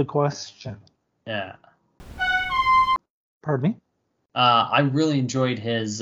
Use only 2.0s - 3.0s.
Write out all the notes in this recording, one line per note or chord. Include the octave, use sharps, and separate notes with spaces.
F#5
C6